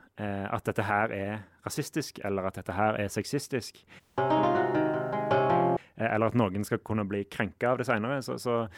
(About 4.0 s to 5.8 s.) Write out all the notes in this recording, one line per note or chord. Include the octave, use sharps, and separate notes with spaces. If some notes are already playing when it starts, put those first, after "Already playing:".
C3 C#4
D#4
G#3
F4
C3 F#4
D#3
C3
G#3
C3 C#4
F3